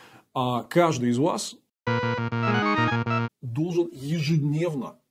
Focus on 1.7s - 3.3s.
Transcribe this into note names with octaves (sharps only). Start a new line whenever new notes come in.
A#2 B4
A#2
A#2
A#2
E5
G#3
F#5
D#4 C#6
A#2 A#5
G#5
A#2
A#2 E5